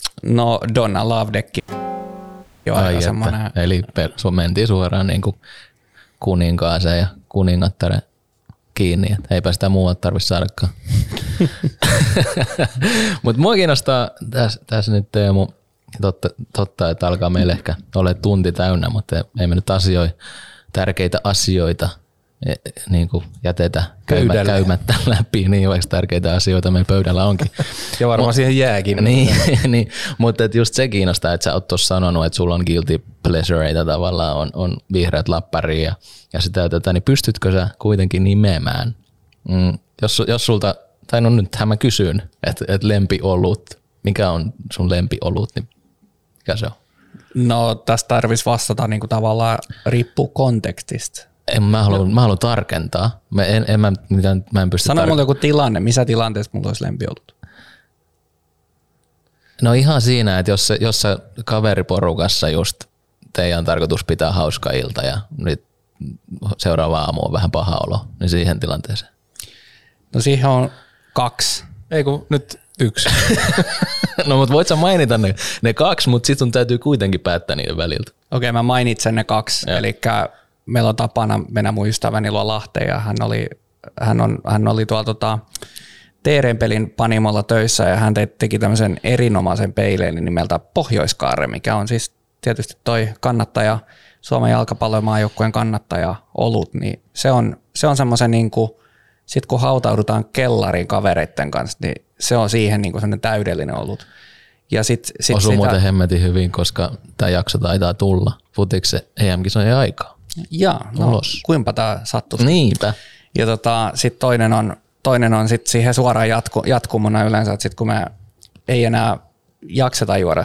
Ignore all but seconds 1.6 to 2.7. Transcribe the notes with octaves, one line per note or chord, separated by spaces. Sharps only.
F#3 G#3 C4